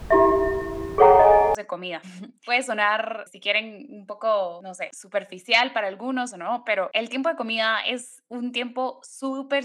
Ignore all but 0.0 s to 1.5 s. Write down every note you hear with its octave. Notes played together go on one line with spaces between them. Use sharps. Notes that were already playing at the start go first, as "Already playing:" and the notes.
E4 G4 E5
G#4 A4 C#5 F#5 G5 A#5
D#5 G#5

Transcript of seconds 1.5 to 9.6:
de comida. Puede sonar, si quieren, un poco, no sé, superficial para algunos o no, pero el tiempo de comida es un tiempo súper,